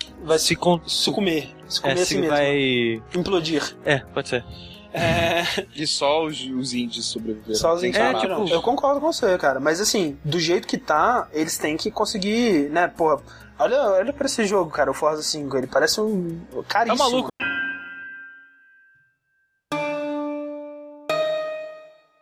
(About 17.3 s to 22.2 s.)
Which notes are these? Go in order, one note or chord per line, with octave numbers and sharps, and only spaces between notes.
F6 G6 B6 D#7 E7 F#7
D4
D#5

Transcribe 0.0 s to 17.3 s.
Vai se. Con, Se comer. Se comer é, assim mesmo. vai. Implodir. É, pode ser. É. E só os, os indies sobreviveram. Só os indies É, tipo- Eu concordo com você, cara. Mas assim, do jeito que tá, eles têm que conseguir, né, porra. Olha, olha pra esse jogo, cara, o Forza 5. Ele parece um caríssimo, Tá maluco?